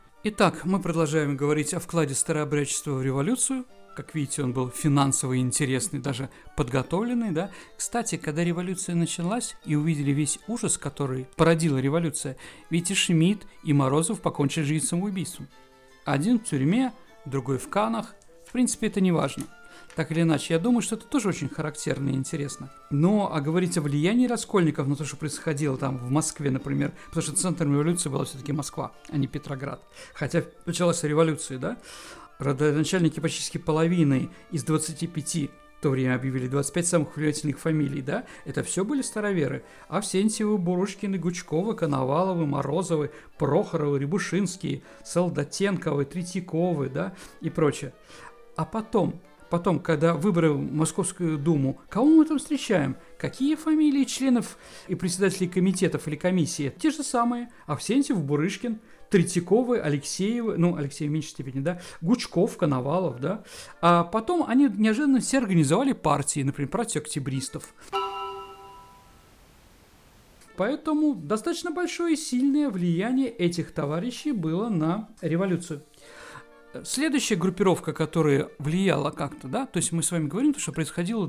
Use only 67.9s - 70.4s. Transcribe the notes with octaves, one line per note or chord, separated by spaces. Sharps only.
G4 G5 B5 E6 F7